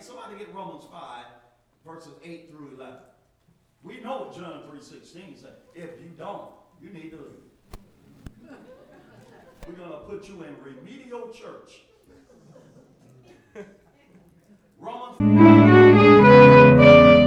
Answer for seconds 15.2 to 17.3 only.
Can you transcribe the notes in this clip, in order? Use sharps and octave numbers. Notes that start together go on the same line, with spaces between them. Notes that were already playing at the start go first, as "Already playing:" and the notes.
Already playing: A2 G#3 D4
E4
F#4
G#4
E2 C#3 G#3 B4
D5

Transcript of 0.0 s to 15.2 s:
Somebody get Romans 5, verses 8 through 11. We know what John 3, 16 says. If you don't, you need to leave. We're going to put you in remedial church. Romans